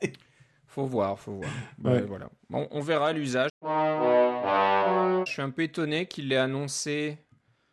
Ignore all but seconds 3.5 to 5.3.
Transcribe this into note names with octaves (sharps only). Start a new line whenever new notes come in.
D#3
B2
G2
F#3